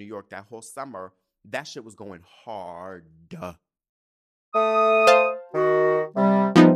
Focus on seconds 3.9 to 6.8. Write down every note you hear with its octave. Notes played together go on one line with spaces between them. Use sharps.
A3 D#6
C5 F5 A5
D#3 F#4
C3 G3
C3 F3 G3 B3 D#4